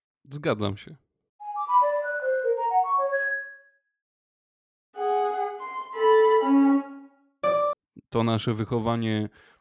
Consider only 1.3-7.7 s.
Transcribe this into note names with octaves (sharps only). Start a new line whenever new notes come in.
G#5
D6
B5
D5
F#6
C5
A#4
A#5
F#5
C#6
C#5
G#6
G#4 F#5
C6
A4 B5
C#4
D5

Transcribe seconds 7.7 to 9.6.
To nasze wychowanie